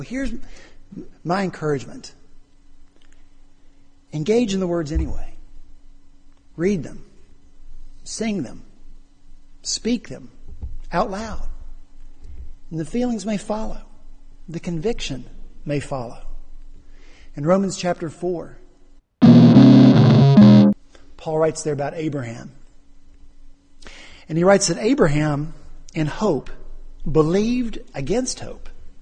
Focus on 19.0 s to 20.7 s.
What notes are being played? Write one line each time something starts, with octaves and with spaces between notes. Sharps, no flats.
B2 E3 A#3 B3
C3 G#3 B3 C#4
D1 D2 B2
C#3
B2 G#3